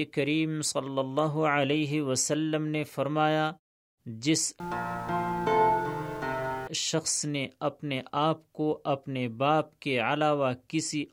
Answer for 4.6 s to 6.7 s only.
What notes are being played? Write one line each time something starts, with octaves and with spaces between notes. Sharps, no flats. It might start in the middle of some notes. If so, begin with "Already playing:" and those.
Already playing: F3
A#2
F3
C3 A4
D#3
C3